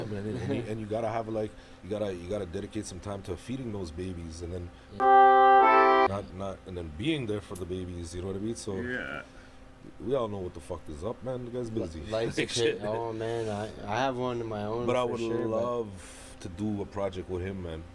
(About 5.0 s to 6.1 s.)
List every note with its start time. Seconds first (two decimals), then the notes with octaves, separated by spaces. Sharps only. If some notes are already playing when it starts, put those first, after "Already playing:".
Already playing: C4 G4
5.60 C4 E4 G4 A4